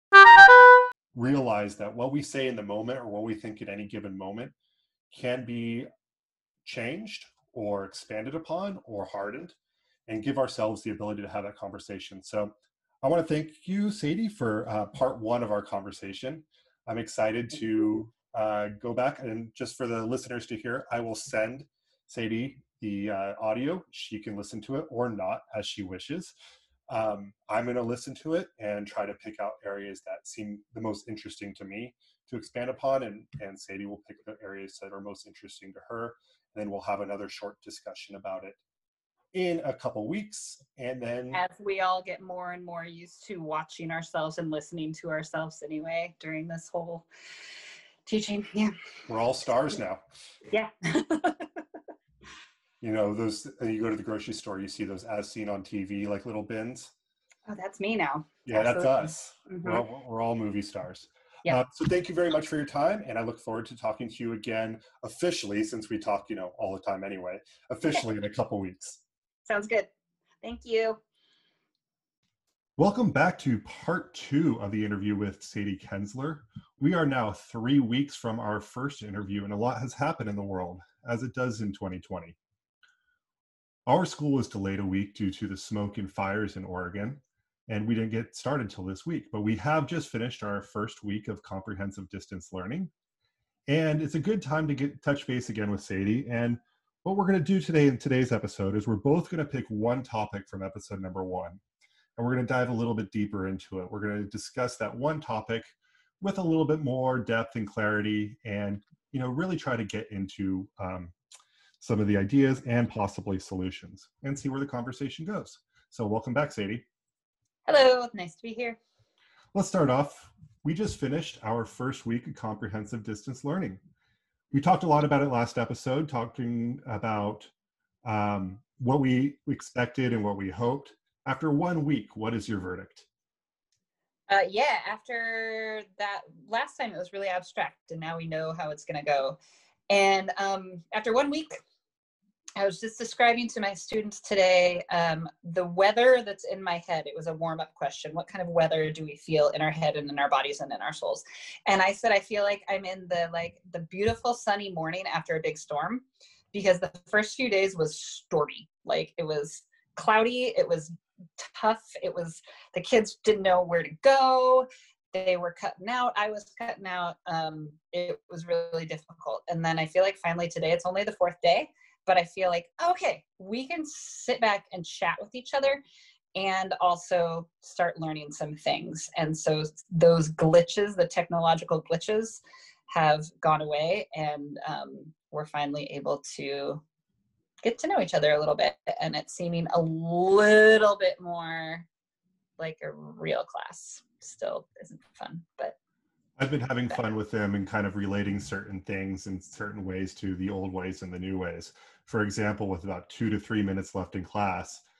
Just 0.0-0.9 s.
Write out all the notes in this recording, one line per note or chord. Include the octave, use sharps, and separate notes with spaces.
G4
A#5
G5
B4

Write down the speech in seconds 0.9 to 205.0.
realize that what we say in the moment or what we think at any given moment can be changed or expanded upon or hardened and give ourselves the ability to have that conversation. So I want to thank you, Sadie, for uh, part one of our conversation. I'm excited to uh, go back and just for the listeners to hear, I will send Sadie the uh, audio. She can listen to it or not as she wishes um, I'm going to listen to it and try to pick out areas that seem the most interesting to me to expand upon, and, and Sadie will pick the areas that are most interesting to her. And then we'll have another short discussion about it in a couple weeks. And then, as we all get more and more used to watching ourselves and listening to ourselves anyway during this whole Teaching, yeah. We're all stars now. Yeah. you know, those, you go to the grocery store, you see those as seen on TV, like little bins. Oh, that's me now. Yeah, Absolutely. that's us. Mm-hmm. We're, all, we're all movie stars. Yeah. Uh, so thank you very much for your time, and I look forward to talking to you again officially, since we talk, you know, all the time anyway. Officially in a couple weeks. Sounds good. Thank you. Welcome back to part two of the interview with Sadie Kensler. We are now three weeks from our first interview, and a lot has happened in the world, as it does in 2020. Our school was delayed a week due to the smoke and fires in Oregon, and we didn't get started till this week. But we have just finished our first week of comprehensive distance learning, and it's a good time to get touch base again with Sadie. And what we're going to do today in today's episode is we're both going to pick one topic from episode number one, and we're going to dive a little bit deeper into it. We're going to discuss that one topic with a little bit more depth and clarity, and you know, really try to get into um, some of the ideas and possibly solutions, and see where the conversation goes. So, welcome back, Sadie. Hello, nice to be here. Let's start off. We just finished our first week of comprehensive distance learning. We talked a lot about it last episode, talking about um, what we expected and what we hoped. After one week, what is your verdict? Uh, yeah, after that last time, it was really abstract, and now we know how it's going to go. And um, after one week, I was just describing to my students today um, the weather that's in my head. It was a warm up question. What kind of weather do we feel in our head and in our bodies and in our souls? And I said, I feel like I'm in the like the beautiful sunny morning after a big storm because the first few days was stormy. Like it was cloudy, it was tough, it was the kids didn't know where to go. They were cutting out. I was cutting out. Um, it was really difficult. And then I feel like finally today, it's only the fourth day but I feel like, okay, we can sit back and chat with each other and also start learning some things. And so those glitches, the technological glitches, have gone away, and um, we're finally able to get to know each other a little bit. And it's seeming a little bit more like a real class. Still isn't fun, but I've been having fun with them and kind of relating certain things in certain ways to the old ways and the new ways. For example, with about two to three minutes left in class,